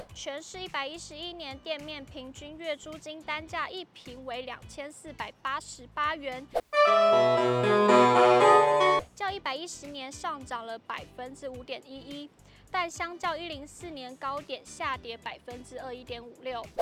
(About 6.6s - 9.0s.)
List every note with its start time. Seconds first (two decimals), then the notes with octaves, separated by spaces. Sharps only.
6.73 D5
6.85 G#3 E5
7.11 B2
7.37 B2
7.63 G#3
7.89 B2
8.14 B2
8.40 D3 G#4
8.67 D3
8.80 F#4